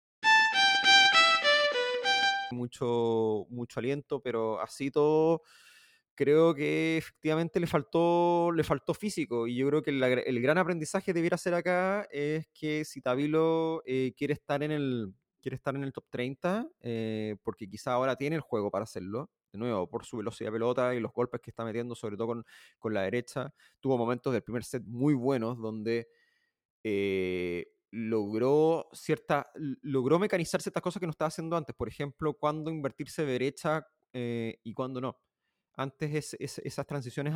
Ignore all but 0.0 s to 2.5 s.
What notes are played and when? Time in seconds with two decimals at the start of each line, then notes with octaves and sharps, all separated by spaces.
0.24 A5
0.54 G5
0.85 G5
1.14 E5
1.44 D5
1.74 B4
2.04 G5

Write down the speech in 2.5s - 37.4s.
mucho, mucho aliento, pero así todo creo que efectivamente le faltó, le faltó físico y yo creo que el gran aprendizaje debiera ser acá es que si Tabilo eh, quiere estar en el quiere estar en el top 30 eh, porque quizá ahora tiene el juego para hacerlo de nuevo por su velocidad de pelota y los golpes que está metiendo sobre todo con, con la derecha tuvo momentos del primer set muy buenos donde eh, logró cierta logró mecanizar ciertas cosas que no estaba haciendo antes por ejemplo cuando invertirse de derecha y cuando no antes es, es, esas transiciones